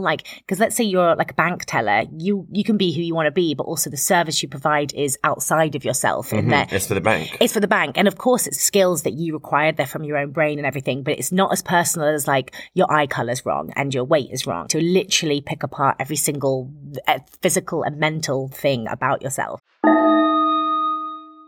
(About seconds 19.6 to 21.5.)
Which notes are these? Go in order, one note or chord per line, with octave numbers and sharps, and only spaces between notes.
D#4 E5 D#6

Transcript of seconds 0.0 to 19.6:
Like, cause let's say you're like a bank teller, you, you can be who you want to be, but also the service you provide is outside of yourself in mm-hmm. that It's for the bank. it's for the bank. And of course, it's skills that you required. They're from your own brain and everything, but it's not as personal as like your eye color's wrong and your weight is wrong. To literally pick apart every single uh, physical and mental thing about yourself.